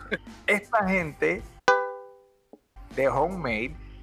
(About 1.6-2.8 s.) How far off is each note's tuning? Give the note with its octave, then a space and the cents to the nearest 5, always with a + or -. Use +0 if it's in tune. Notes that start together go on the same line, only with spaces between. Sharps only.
G4 +20 B4 +20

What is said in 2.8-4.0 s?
de homemade